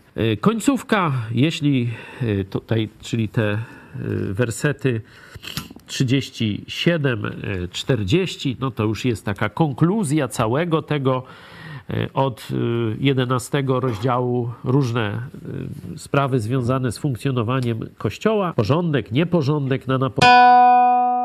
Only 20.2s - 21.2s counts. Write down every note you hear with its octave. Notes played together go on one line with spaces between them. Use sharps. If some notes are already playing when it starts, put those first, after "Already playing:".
B3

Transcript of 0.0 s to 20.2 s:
E, końcówka, jeśli e, tutaj, czyli te wersety 37, 40, no to już jest taka konkluzja całego tego od 11 e, rozdziału różne e, sprawy związane z funkcjonowaniem Kościoła, porządek, nieporządek na,